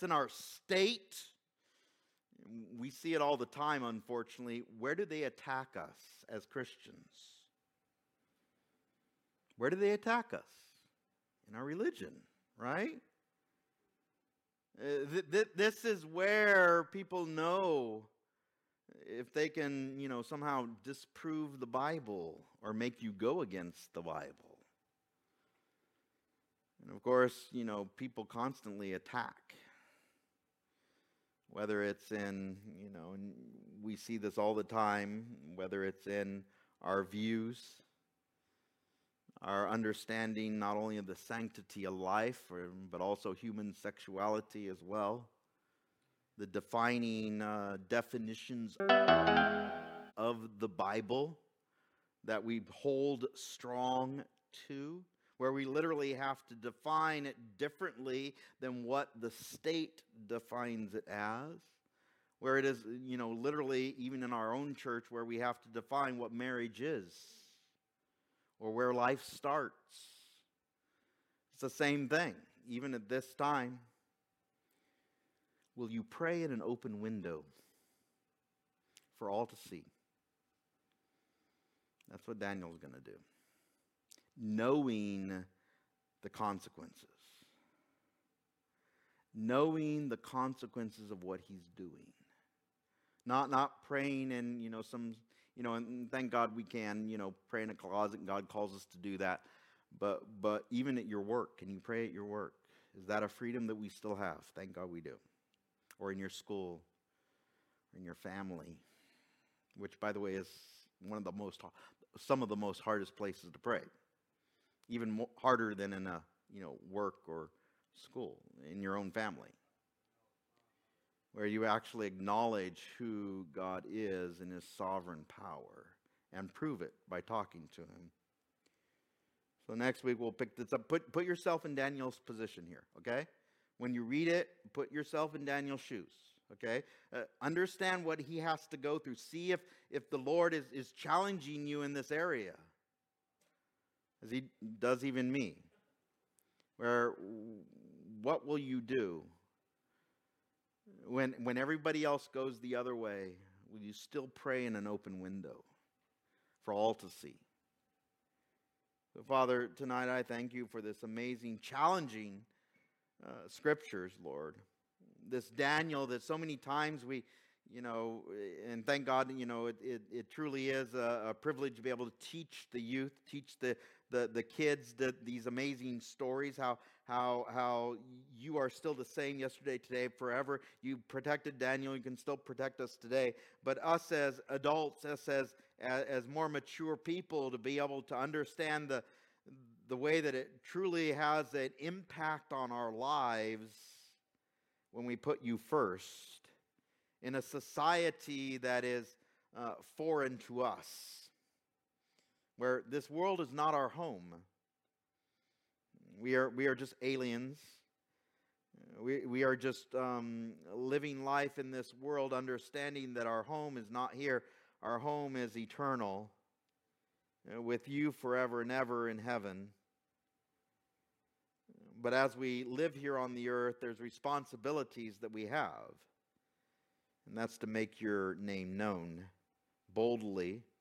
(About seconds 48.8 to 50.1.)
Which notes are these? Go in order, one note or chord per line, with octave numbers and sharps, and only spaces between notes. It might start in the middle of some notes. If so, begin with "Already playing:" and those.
Already playing: G3
B3 E5 F#5
E2 E5 F#5
G#3 F#5
F5 G5